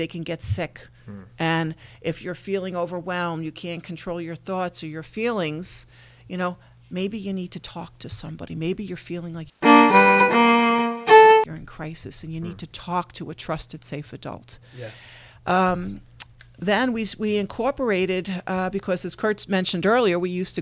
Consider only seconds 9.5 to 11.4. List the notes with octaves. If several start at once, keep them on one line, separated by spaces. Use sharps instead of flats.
A#3 D4
G3 B4
A#3
A4